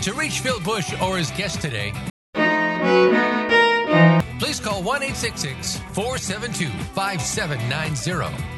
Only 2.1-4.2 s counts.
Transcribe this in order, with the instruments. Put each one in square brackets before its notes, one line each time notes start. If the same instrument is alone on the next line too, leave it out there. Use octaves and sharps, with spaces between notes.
[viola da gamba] F3 A3 D#4
F#3 C#4 B4
A3 B3 D#4
A#4
E3 F3 D#4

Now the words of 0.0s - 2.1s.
To reach Phil Bush or his guest today,